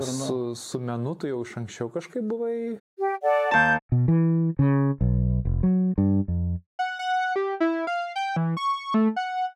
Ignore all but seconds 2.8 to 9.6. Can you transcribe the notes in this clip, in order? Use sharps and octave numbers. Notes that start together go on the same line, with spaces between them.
G4
A4 D5 F#5
D#2 A5 G6
B2
E3
C#3
B1
F1
F#3
G2
F2
F#5
F#5
G4
E4
F5
G5
E3
C#6
A3
F#5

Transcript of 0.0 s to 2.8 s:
su, su menu tu jau iš anksčiau kažkaip buvai